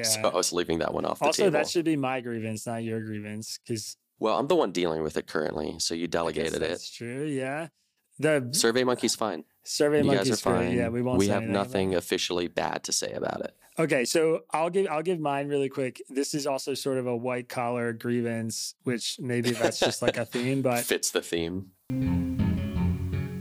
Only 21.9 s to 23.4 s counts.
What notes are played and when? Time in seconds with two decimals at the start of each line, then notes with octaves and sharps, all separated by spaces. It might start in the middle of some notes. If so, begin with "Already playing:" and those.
Already playing: C3 C4
22.01 F2 C#3
22.39 F2 G#2 C3 G#3
22.57 F#2 F#3
22.75 F2 C3
23.12 F#2 C#3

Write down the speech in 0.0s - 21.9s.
So I was leaving that one off the also, table. that should be my grievance, not your grievance, because well, I'm the one dealing with it currently, so you delegated it. That's true. Yeah. The Survey Monkey's fine. Survey you guys are fine. Yeah, we won't. We have nothing officially bad to say about it. it. Okay, so I'll give I'll give mine really quick. This is also sort of a white collar grievance, which maybe that's just like a theme, but Fits the theme.